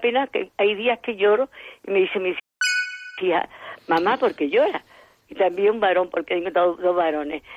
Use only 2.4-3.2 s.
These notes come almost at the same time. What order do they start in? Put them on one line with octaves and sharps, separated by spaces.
F#6 D#7 C#7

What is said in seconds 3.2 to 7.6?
hijas, mamá, ¿por qué llora? Y también un varón, porque tengo dos, dos varones.